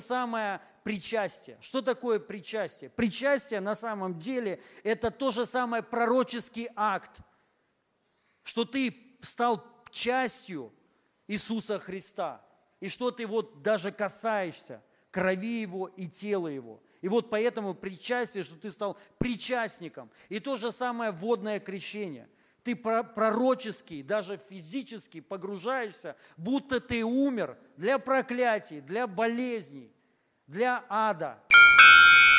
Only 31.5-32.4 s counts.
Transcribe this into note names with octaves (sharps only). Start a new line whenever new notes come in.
F6 C#7 D7
E6 F#6 G6 C#7 D#7 E7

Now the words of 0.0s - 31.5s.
самое причастие. Что такое причастие? Причастие на самом деле это то же самое пророческий акт, что ты стал частью Иисуса Христа, и что ты вот даже касаешься крови Его и тела Его. И вот поэтому причастие, что ты стал причастником. И то же самое водное крещение– ты пророческий, даже физически погружаешься, будто ты умер для проклятий, для болезней, для ада,